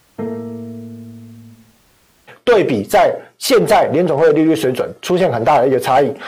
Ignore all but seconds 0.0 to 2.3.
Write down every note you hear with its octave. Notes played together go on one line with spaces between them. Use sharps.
A2 A3 A#3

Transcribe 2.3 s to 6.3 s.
对比在。现在联总会的利率水准出现很大的一个差异，